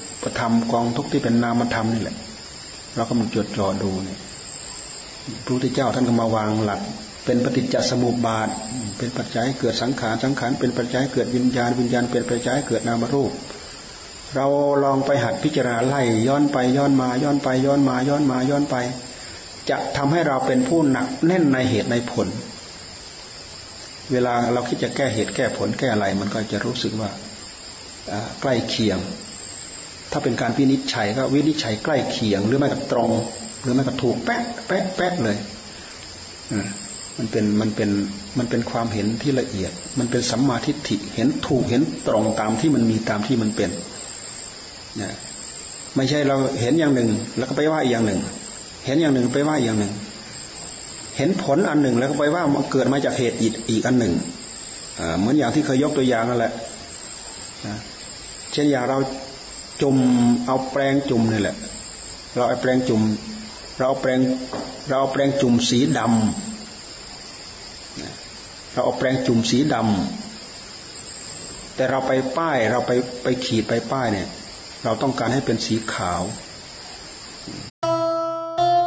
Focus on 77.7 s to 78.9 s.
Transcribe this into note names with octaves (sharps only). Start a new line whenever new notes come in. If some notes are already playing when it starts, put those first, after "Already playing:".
E4
F4